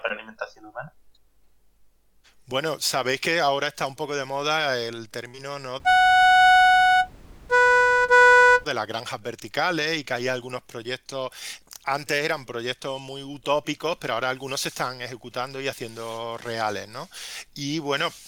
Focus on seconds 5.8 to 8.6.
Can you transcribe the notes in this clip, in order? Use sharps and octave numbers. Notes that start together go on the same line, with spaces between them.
F#5
B4
B4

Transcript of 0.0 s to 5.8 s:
para alimentación humana? Bueno, sabéis que ahora está un poco de moda el término ¿no?